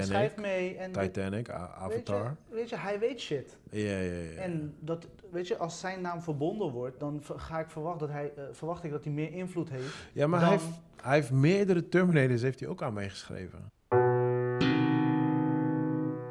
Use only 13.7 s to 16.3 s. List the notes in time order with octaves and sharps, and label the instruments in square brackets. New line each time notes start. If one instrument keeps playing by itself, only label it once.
[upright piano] B2
[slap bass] C3 D#3